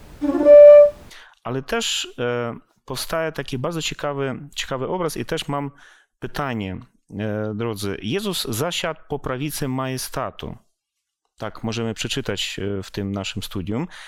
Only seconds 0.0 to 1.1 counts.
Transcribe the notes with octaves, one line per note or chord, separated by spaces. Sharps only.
D4
C#4
F4
D4
D5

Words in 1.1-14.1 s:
Ale też powstaje taki bardzo ciekawy, ciekawy obraz i też mam pytanie E, drodzy, Jezus zasiadł po prawicy majestatu. Tak możemy przeczytać e, w tym naszym studium.